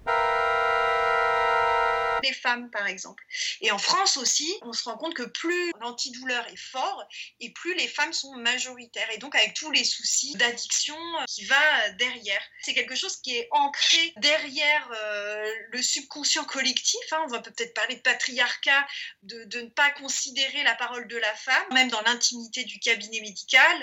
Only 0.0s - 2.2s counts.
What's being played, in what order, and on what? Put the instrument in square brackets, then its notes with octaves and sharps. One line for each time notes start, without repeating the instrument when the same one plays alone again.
[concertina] A#4 B4 E5 F5 G5 A#5